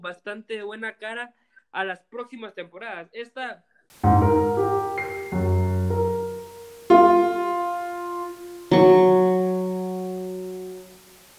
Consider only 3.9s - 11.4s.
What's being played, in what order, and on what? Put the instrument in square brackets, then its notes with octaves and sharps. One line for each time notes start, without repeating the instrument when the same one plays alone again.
[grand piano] G#2
A#4
G4
C7
F#2
A#4
F4
[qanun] F#3 C#6